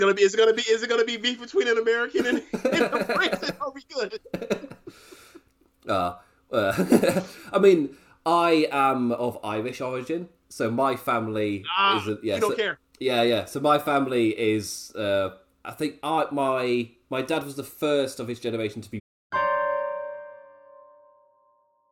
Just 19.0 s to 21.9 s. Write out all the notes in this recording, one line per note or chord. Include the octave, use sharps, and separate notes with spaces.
C#5 D5 A#5 C6 G6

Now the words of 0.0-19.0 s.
it gonna be is it gonna be is it gonna be beef between an American and, and a British? Are we good? Uh, uh, I mean, I am of Irish origin, so my family Ah, is. A, yeah, you don't so- care. Yeah, yeah. So my family is. Uh, I think I, my my dad was the first of his generation to be